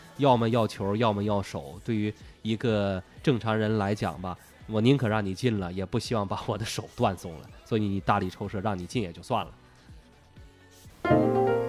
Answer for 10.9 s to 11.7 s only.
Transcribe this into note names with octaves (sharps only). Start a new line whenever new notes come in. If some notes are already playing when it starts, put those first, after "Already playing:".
F4
A#2 A3 C4 D#4
G4
G4
A#4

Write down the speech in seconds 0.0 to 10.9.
要么要球，要么要手。对于一个正常人来讲吧，我宁可让你进了，也不希望把我的手断送了。所以你大力抽射让你进也就算了。